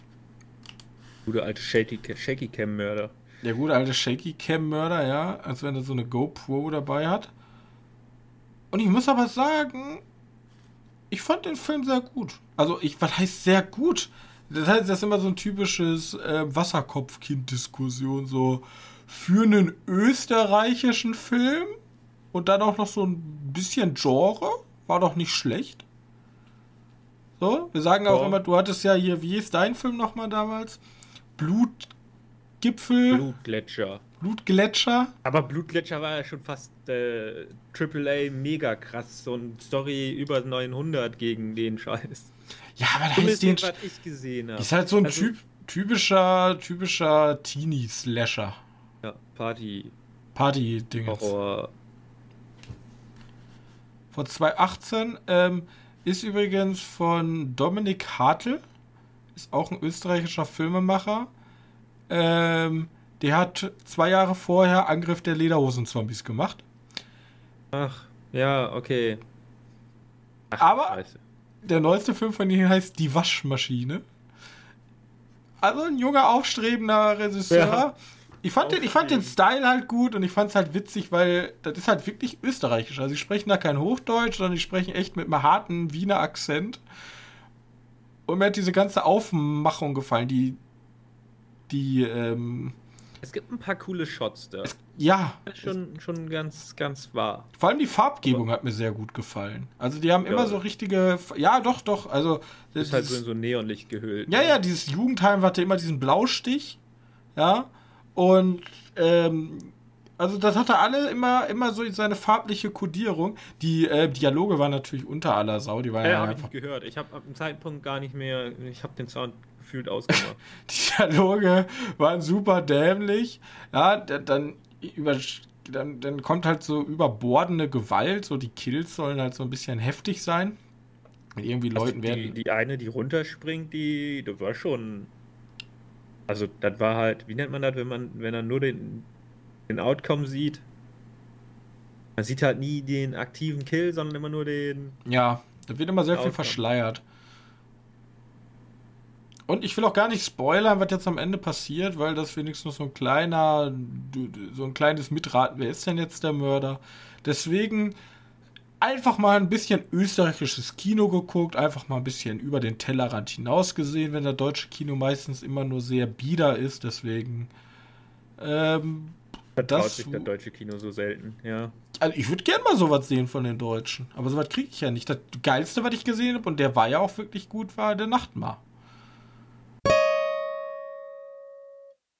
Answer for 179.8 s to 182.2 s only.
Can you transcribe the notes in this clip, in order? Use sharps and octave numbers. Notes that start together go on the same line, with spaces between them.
C#5 D#5